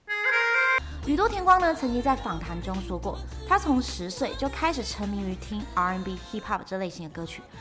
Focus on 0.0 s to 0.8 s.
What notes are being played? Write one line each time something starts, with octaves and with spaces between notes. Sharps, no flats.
G#4
C5
A#4
C5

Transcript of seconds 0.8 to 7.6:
宇多田光呢，曾经在访谈中说过，他从十岁就开始沉迷于听 R&B、Hip Hop 这类型的歌曲，